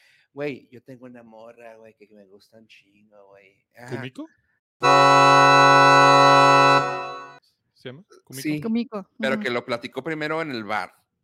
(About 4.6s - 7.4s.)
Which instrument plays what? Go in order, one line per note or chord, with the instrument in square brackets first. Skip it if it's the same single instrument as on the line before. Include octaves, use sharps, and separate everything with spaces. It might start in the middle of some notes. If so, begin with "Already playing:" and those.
[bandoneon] C#3 F#4 B4 E6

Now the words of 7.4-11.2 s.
¿Se llama? ¿Kumiko? Sí. Kumiko, pero que lo platicó primero en el bar.